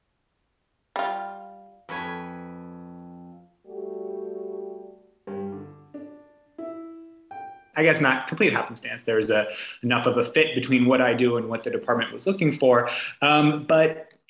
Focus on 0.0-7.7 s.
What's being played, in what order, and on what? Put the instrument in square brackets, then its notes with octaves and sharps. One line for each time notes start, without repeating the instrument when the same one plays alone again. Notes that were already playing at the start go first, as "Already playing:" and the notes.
[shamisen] G3 F4
[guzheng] F2 B4 C#5 G#5
[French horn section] G3 A3 F#4 G4
[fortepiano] G2
D3
D4
E4
G5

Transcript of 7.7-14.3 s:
I guess not complete happenstance. There was a enough of a fit between what I do and what the department was looking for. Um, but